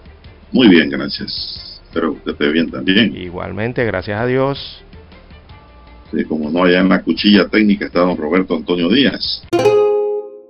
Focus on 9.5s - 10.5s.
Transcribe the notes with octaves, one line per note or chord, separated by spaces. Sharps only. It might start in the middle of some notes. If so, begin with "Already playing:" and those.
F4
C4
G#4